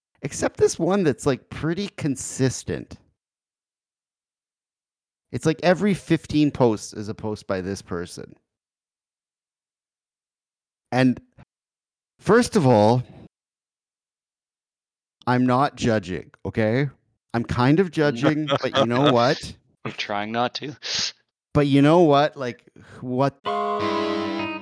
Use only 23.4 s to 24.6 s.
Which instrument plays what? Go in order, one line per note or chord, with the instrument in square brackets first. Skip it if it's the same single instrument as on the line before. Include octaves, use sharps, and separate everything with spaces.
[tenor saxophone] G#3 [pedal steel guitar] B4 C6 C#6 [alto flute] F5
[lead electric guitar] G2 [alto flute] E4
[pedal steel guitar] D#4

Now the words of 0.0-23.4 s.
Except this one that's like pretty consistent. It's like every 15 posts is a post by this person. And first of all, I'm not judging, okay? I'm kind of judging, but you know what? I'm trying not to. But you know what? Like, what